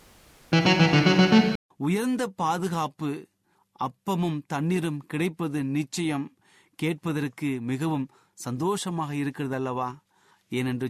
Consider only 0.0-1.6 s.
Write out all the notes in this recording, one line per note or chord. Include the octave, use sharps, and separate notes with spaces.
E3
F#3
E3
D3
F#3
F#3
A3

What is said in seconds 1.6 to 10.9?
உயர்ந்த பாதுகாப்பு அப்பமும் தண்ணீரும் கிடைப்பது நிச்சயம். கேட்பதற்கு மிகவும் சந்தோஷமாக இருக்கிறது அல்லவா? ஏனென்று